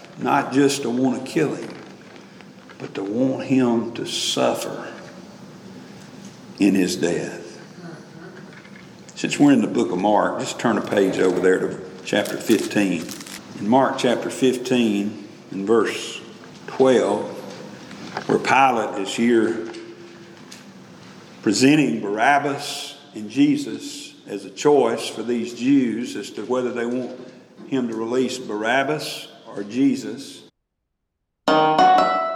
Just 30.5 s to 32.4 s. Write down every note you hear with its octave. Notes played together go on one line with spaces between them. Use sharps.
D#3
F#4
E5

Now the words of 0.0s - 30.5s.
not just to want to kill him, but to want him to suffer in his death. Since we're in the book of Mark, just turn a page over there to chapter 15. In Mark chapter 15, in verse 12, where Pilate is here presenting Barabbas and Jesus as a choice for these Jews as to whether they want him to release Barabbas or Jesus.